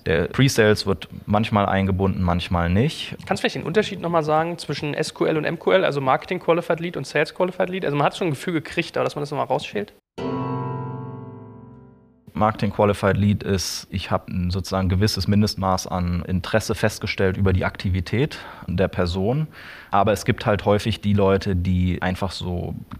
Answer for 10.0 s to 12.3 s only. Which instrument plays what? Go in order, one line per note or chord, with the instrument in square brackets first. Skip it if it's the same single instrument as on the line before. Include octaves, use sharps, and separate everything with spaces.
[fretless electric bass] C2 A2 F3 [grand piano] C3 G3 A#4 [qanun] A3 B3